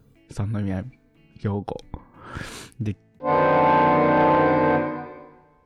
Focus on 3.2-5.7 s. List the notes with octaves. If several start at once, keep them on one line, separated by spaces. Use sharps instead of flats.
F#2 D3 D#3 B3 D4 C5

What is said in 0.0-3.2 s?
三宮、兵庫。で、